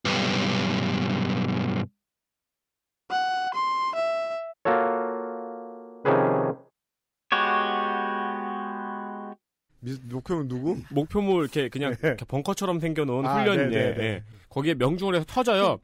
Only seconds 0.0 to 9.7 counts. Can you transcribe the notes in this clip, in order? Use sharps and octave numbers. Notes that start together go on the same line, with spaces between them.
B1 G2
F#5
C6
E5
A#3 F4 F#4 A4 C#5
C3 D#3 F3 C#4 G#4 B4
G#3 B3 F#4 G4 C#5